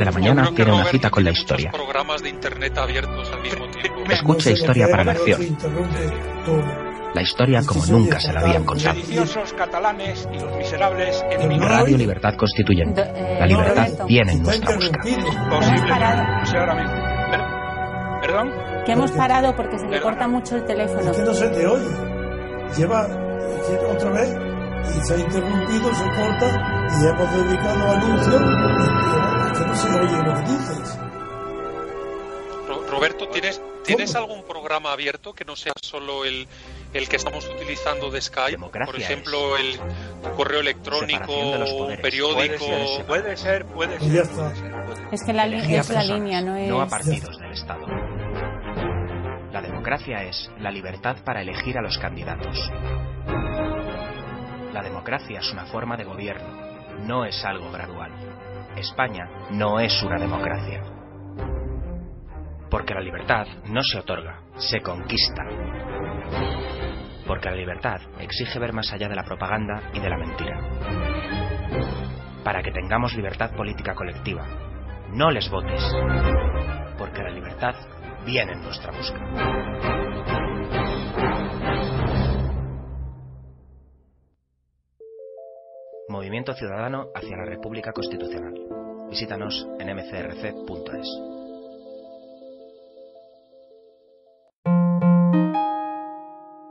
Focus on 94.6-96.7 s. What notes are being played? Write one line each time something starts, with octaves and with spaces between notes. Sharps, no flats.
F3
F3
D#4
G#5